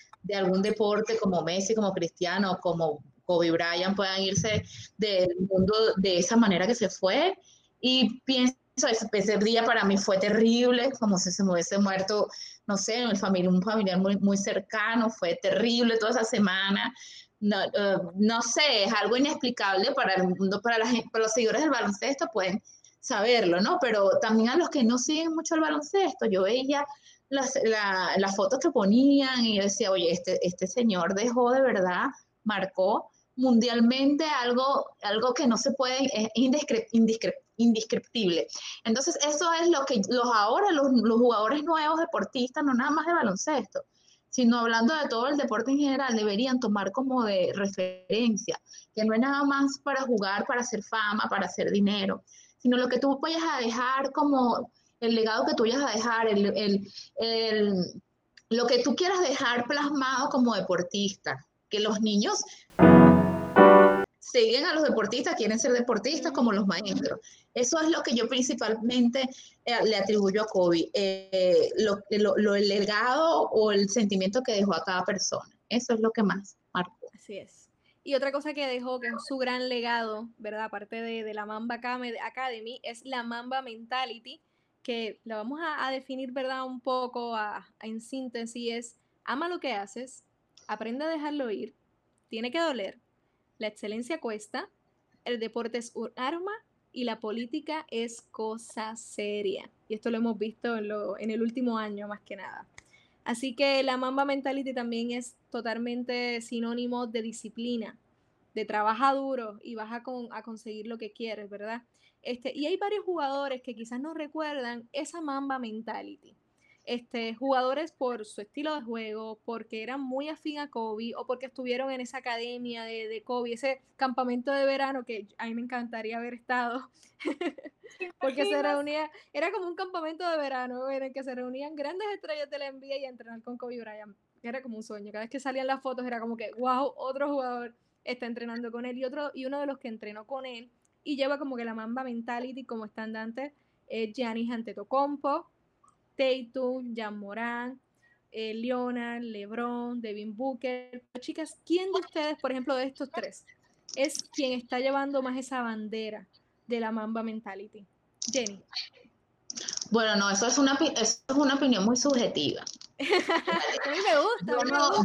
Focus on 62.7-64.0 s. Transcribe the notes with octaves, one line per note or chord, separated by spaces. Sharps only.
F#2 C#3 E3 B3
G3 D4 F#4 B4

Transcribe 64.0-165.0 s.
siguen a los deportistas, quieren ser deportistas como los maestros. Eso es lo que yo principalmente eh, le atribuyo a Kobe, eh, lo, el legado o el sentimiento que dejó a cada persona. Eso es lo que más marcó. Así es. Y otra cosa que dejó, que es su gran legado, ¿verdad? Aparte de, de la Mamba Academy, es la Mamba Mentality, que la vamos a, a definir, ¿verdad? Un poco a, en síntesis, es ama lo que haces, aprende a dejarlo ir, tiene que doler, la excelencia cuesta, el deporte es un arma y la política es cosa seria. Y esto lo hemos visto en, el último año más que nada. Así que la Mamba Mentality también es totalmente sinónimo de disciplina, de trabaja duro y vas a conseguir lo que quieres, ¿verdad? Este, y hay varios jugadores que quizás no recuerdan esa Mamba Mentality. Este, jugadores por su estilo de juego, porque eran muy afín a Kobe o porque estuvieron en esa academia de, de Kobe, ese campamento de verano que a mí me encantaría haber estado, porque se reunía, era como un campamento de verano en el que se reunían grandes estrellas de la NBA y a entrenar con Kobe Bryant. Era como un sueño, cada vez que salían las fotos era como que, wow, otro jugador está entrenando con él y otro y uno de los que entrenó con él y lleva como que la Mamba Mentality como estandante es Giannis Antetokounmpo, Tatum, Jan Moran, eh, Leonard, LeBron, Devin Booker. Chicas, ¿quién de ustedes, por ejemplo, de estos tres, es quien está llevando más esa bandera de la Mamba Mentality? Jenny. Bueno, no, eso es una, es una opinión muy subjetiva. a mí me gusta.